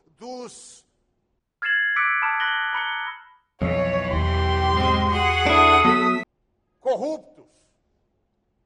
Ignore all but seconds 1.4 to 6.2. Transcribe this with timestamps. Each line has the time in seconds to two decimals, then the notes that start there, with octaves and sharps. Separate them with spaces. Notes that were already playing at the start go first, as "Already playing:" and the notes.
1.62 F6 G#6 A6 C7 E7 F#7
1.96 D6 E6 F#6 B6 C#7 D7
2.22 A5 B5 D#6 F6 E7
2.40 B5 F#6 A#6 F#7 G7
2.73 A#5 B5 C#7 G7
3.62 B1 F2 E3 C#5
4.13 E2 G4 C6
4.74 G#2 G#3 C4
5.09 F#4 G#4 F#5
5.47 D4 E4 A4 D#6
5.85 F#3 B3 E5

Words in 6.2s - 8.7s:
corruptos,